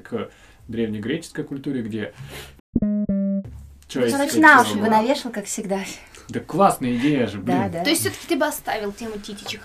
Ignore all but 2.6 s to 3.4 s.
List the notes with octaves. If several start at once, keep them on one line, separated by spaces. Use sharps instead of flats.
A#3
G#3
G3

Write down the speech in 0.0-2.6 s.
к древнегреческой культуре, где...